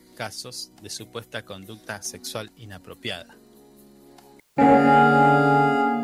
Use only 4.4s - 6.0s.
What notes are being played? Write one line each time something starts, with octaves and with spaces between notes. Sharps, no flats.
D3 A#3 C#4 G#4 F5 F#5 G#5